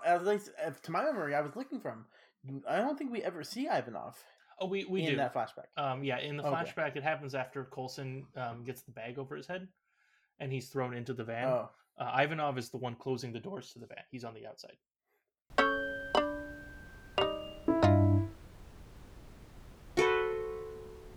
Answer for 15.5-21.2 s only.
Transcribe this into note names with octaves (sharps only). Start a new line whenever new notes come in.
C#4 A4 C#5 G6
D4 B5
G3 D#4 F7
E4
G2 D4 F4 D#5
F#4 A4 B4 C5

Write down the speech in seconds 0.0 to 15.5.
At least, uh, to my memory, I was looking for him. I don't think we ever see Ivanov. Oh, we we in do that flashback. Um, yeah, in the Okay. flashback, it happens after Coulson um, gets the bag over his head, and he's thrown into the van. Oh, Uh, Ivanov is the one closing the doors to the van. He's on the outside.